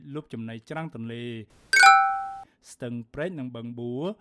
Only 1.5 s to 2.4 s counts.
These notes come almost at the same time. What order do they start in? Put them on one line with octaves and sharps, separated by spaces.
G6 C#7 F#6 G5 E6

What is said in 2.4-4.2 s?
ស្ទឹងព្រែកនិងបឹងបួរ